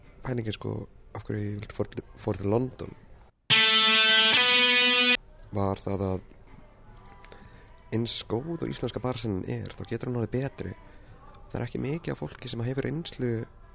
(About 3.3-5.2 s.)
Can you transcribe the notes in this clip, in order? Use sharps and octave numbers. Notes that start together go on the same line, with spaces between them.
A3
D4
B3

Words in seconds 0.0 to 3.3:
pælingin sko af hverju ég vildi fór, fór til London